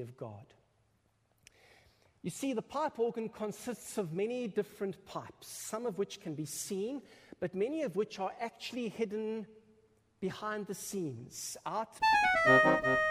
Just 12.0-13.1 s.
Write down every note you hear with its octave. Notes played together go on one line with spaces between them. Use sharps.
A5
G#5
F#5
E5
C3 D#5
D#3 F#3 C4 D#4
C3 D#5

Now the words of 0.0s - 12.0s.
of God. You see, the pipe organ consists of many different pipes, some of which can be seen, but many of which are actually hidden behind the scenes, out